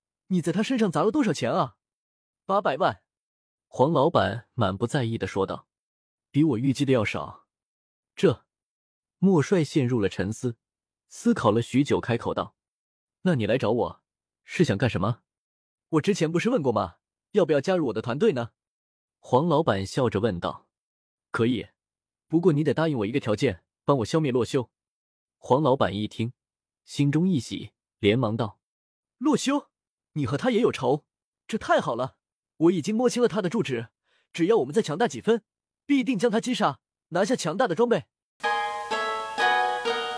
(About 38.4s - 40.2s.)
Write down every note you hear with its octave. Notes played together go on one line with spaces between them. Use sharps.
A#4 D#5 G#5 C6
A4 C#5 E5
F#4 B4 D#5 G#5
A#4 D#5 F#5